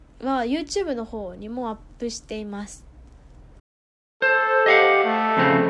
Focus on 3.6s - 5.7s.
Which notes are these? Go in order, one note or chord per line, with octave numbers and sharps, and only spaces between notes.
A4 C5
G4 D#5 F5 F#5
A3
F2 C#3 C4